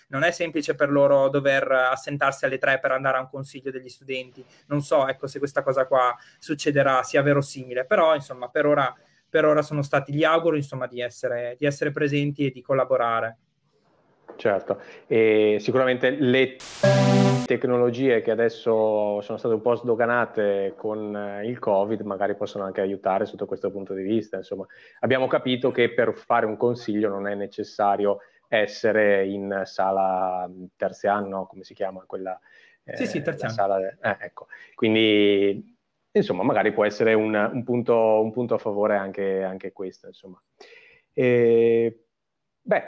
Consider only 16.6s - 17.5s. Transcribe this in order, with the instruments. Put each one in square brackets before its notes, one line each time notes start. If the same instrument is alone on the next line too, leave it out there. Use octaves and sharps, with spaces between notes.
[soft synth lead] C3 [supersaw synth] G3 [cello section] B3 [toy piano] D5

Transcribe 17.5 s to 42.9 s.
tecnologie che adesso sono state un po' sdoganate con eh, il Covid magari possono anche aiutare sotto questo punto di vista. Insomma, abbiamo capito che per fare un consiglio non è necessario essere in sala terziano, come si chiama quella? Sì, eh, sì, terziano. Sala, eh, ecco. Quindi insomma, magari può essere un, un, punto, un punto, a favore anche, anche questo, insomma. E, beh,